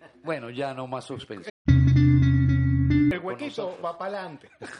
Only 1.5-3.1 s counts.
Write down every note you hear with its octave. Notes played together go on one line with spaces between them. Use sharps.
E2 C3 C#4
C#4
D4
C#4
C#4
D4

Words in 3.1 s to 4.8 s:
El huequito va para adelante.